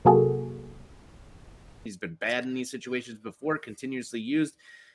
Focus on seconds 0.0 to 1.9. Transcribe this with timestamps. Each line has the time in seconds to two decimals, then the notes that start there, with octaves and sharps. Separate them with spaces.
0.05 C3 F#3 A#3 F#4 G#4 A4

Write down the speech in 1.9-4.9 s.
He's been bad in these situations before, continuously used.